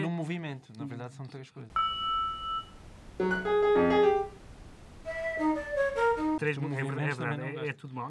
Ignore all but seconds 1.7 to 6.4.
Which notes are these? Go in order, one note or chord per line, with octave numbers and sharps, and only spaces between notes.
E6
F#3
F#6
G#4
G#4
F2
G#4
G4
E5
D#4
D5
C#5
A#4
D#4